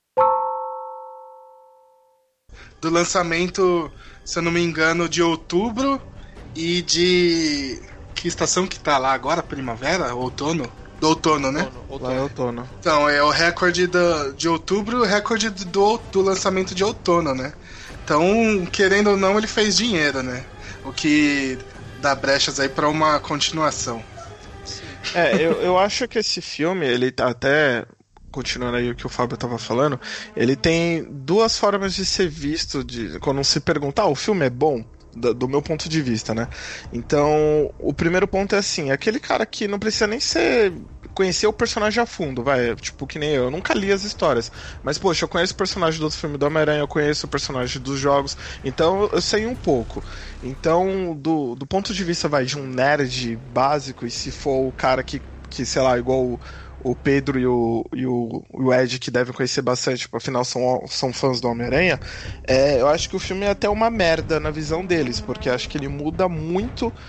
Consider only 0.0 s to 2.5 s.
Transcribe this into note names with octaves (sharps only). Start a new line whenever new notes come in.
C5 A5 A#5 C#6 E6